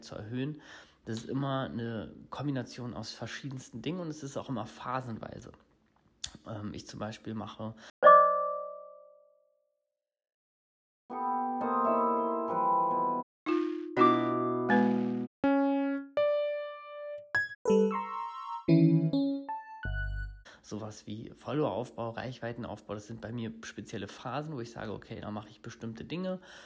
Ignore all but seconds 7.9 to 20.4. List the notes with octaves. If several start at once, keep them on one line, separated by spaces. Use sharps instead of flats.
C5 D5 D#5 D6
B3 G4 A4
A#3 A4 C5 D#5
D#4 E4 C#5 E5
C6
E3 F3 G3 B4
B2
D#4 F4
B2 D4 E4 F4 D6
G#3 B3 B4
C#4
D5
G#6
G3 A4 B4
A#5 C6 C#6 E6
D#3 E3 C#4 E4
C#4
A5
G1 F#6